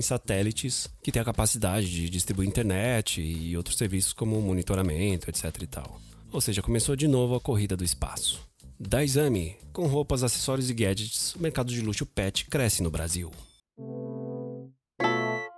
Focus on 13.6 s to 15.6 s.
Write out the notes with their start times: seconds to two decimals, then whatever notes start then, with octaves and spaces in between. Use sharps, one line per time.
13.79 C3 A3 B3
15.00 B2 A3 F4 A4 C#5 B5 B6